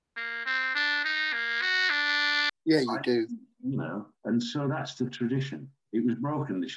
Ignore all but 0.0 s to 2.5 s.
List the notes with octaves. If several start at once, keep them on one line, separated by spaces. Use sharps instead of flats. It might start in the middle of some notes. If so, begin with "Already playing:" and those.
A#3
C4
D4
D#4
A#3
F#4
D4